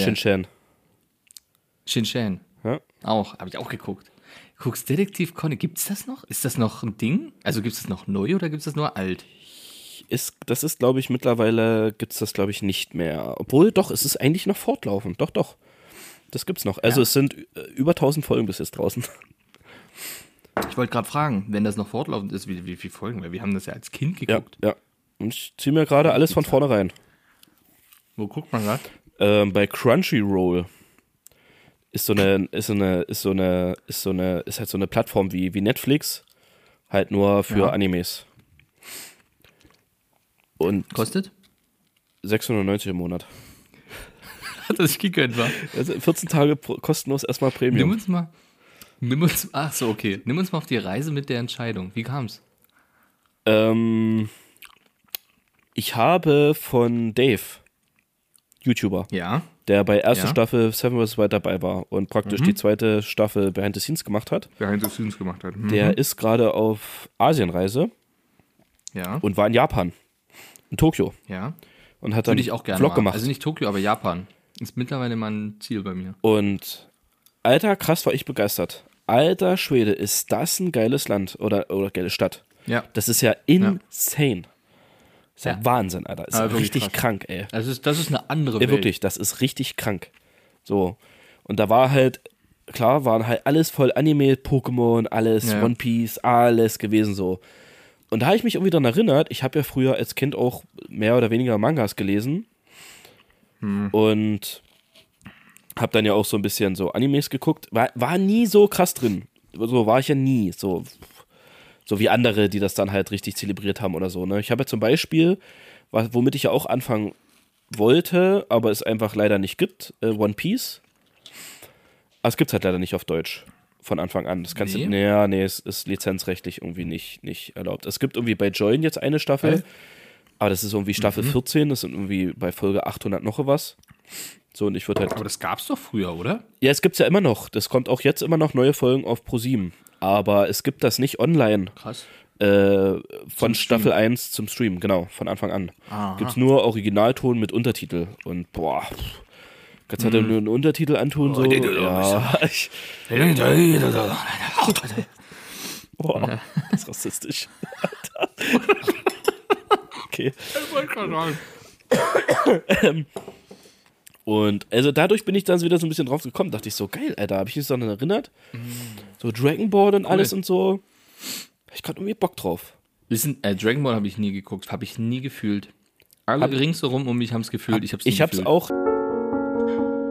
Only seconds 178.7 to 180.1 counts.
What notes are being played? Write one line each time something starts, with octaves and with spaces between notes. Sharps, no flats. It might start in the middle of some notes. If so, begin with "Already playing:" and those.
Already playing: A#3 C#4 F#4
A4
A#3
C#4
A#3
C#4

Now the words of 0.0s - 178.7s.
Shin Chan. Shin Shan. Ja? Auch, habe ich auch geguckt. Guckst Detektiv Conan, gibt's das noch? Ist das noch ein Ding? Also gibt's das noch neu oder gibt's das nur alt? Ist, das ist, glaube ich, mittlerweile gibt es das, glaube ich, nicht mehr. Obwohl, doch, es ist eigentlich noch fortlaufend. Doch, doch. Das gibt's noch. Also Ja. es sind äh, über 1000 Folgen bis jetzt draußen. Ich wollte gerade fragen, wenn das noch fortlaufend ist, wie, wie viele Folgen? Weil wir haben das ja als Kind Ja, geguckt. ja. Und ich ziehe mir gerade alles von vorne rein. Wo guckt man gerade? Ähm, bei Crunchyroll ist so eine, ist so eine, ist so eine, ist so eine, ist halt so eine Plattform wie, wie Netflix, halt nur für Ja. Animes. Und Kostet? 690 im Monat. Hat das gegönnt war. Also 14 Tage kostenlos erstmal Nimm Premium. uns mal. Nimm uns. Ach so, okay. Nimm uns mal auf die Reise mit der Entscheidung. Wie kam's? Ähm, ich habe von Dave, YouTuber, Ja. der bei erster Ja. Staffel Seven vs. Wild dabei war und praktisch die zweite Staffel Behind the Scenes gemacht hat. Behind the Scenes gemacht hat. Mhm. Der ist gerade auf Asienreise Ja. und war in Japan, in Tokio Ja. und hat dann Würde ich auch gerne Vlog mal. gemacht. Also nicht Tokio, aber Japan. Ist mittlerweile mal ein Ziel bei mir. und alter, krass war ich begeistert. Alter Schwede, ist das ein geiles Land oder, oder geile Stadt. Ja. Das ist ja insane. Das ist ja, Ja. Wahnsinn, Alter. Das ist ja wirklich richtig krass. krank, ey. Also ist, das ist eine andere Ja, Welt. wirklich, das ist richtig krank. So. Und da war halt, klar, waren halt alles voll Anime, Pokémon, alles, Ja. One Piece, alles gewesen so. Und da habe ich mich irgendwie daran erinnert, ich habe ja früher als Kind auch mehr oder weniger Mangas gelesen. Hm. Und habe dann ja auch so ein bisschen so Animes geguckt. War, war nie so krass drin. So war ich ja nie. So, so wie andere, die das dann halt richtig zelebriert haben oder so. Ne? Ich habe ja zum Beispiel, womit ich ja auch anfangen wollte, aber es einfach leider nicht gibt, äh, One Piece. Aber es gibt halt leider nicht auf Deutsch von Anfang an. Das kannst Nee? du, naja, nee, es ist lizenzrechtlich irgendwie nicht, nicht erlaubt. Es gibt irgendwie bei Join jetzt eine Staffel, Hä? Aber das ist irgendwie Staffel 14, das sind irgendwie bei Folge 800 noch was. So, und ich würde halt Aber das gab's doch früher, oder? ja, es gibt's ja immer noch. Das kommt auch jetzt immer noch neue Folgen auf ProSieben. Aber es gibt das nicht online Krass. äh, von Staffel 1 zum Stream, genau, von Anfang an. Aha. Gibt's nur Originalton mit Untertitel. Und boah, kannst du halt nur einen Untertitel antun, so. Ja. boah, das ist rassistisch. Okay. Und also dadurch bin ich dann wieder so ein bisschen drauf gekommen. Dachte ich so, geil, Alter, habe ich mich daran erinnert? So Dragon Ball und alles und so. Hab ich gerade irgendwie Bock drauf. Wissen, äh, Dragon Ball habe ich nie geguckt, habe ich nie gefühlt. Alle Hab- ringsherum um mich haben es gefühlt, ich habe es Ich habe es auch